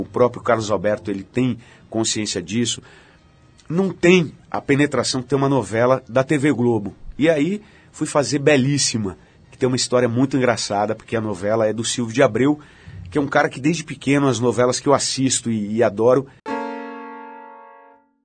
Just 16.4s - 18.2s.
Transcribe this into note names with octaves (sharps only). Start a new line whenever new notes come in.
A#3 C#4 A4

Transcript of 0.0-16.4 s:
o próprio Carlos Alberto, ele tem consciência disso. Não tem a penetração que tem uma novela da TV Globo. E aí fui fazer Belíssima, que tem uma história muito engraçada, porque a novela é do Silvio de Abreu, que é um cara que desde pequeno as novelas que eu assisto e, e adoro